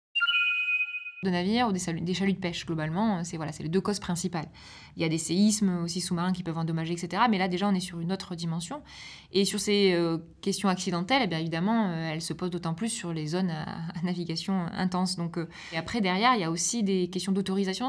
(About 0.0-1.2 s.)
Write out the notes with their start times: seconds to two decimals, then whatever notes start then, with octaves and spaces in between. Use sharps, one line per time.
0.16 F7
0.21 F6
0.27 F#7
0.33 D#7